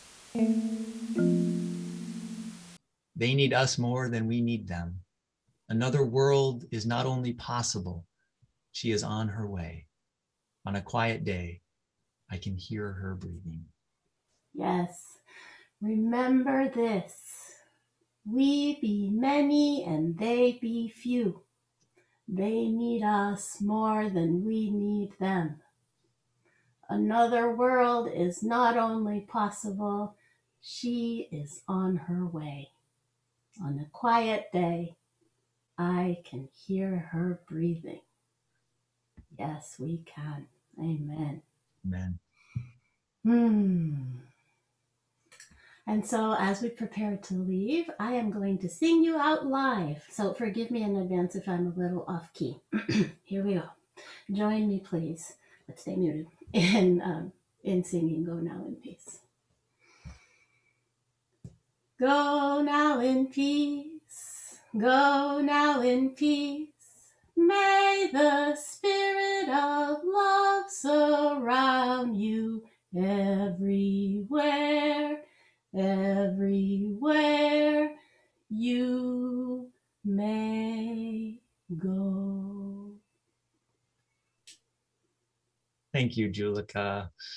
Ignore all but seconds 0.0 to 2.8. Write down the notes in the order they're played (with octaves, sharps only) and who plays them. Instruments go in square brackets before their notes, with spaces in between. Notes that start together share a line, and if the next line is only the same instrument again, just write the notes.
[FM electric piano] A3 A#3
[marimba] F3 C4 F4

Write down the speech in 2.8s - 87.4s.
They need us more than we need them. Another world is not only possible, she is on her way. On a quiet day, I can hear her breathing. Yes. Remember this. We be many and they be few. They need us more than we need them. Another world is not only possible, she is on her way. On a quiet day, I can hear her breathing. Yes, we can. Amen. Amen. Hmm. And so, as we prepare to leave, I am going to sing you out live. So, forgive me in advance if I'm a little off key. Here we go. Join me, please. Let's stay muted in um, in singing. Go now in peace. Go now in peace. Go now in peace. May the spirit of love surround you everywhere everywhere you may go. Thank you, Julica.